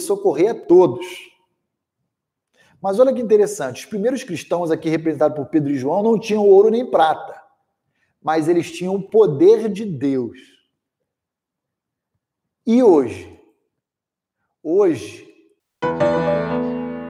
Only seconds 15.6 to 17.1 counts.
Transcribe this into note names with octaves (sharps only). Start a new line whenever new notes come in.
E2 B4
E2 D5
E3 B4
D5
A3
B3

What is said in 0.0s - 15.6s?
socorrer a todos. Mas olha que interessante, os primeiros cristãos aqui representados por Pedro e João não tinham ouro nem prata, mas eles tinham o poder de Deus. E hoje? Hoje,